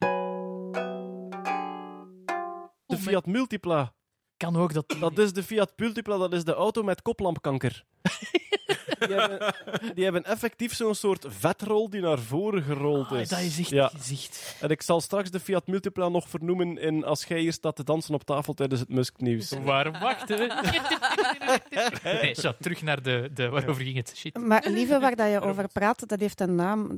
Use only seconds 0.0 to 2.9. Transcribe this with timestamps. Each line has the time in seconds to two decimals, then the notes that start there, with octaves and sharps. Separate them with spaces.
0.02 F#3 B4 G#5
0.74 C3 B3 E5
1.32 G3
1.45 D3 G4 G#4
2.28 G3 F4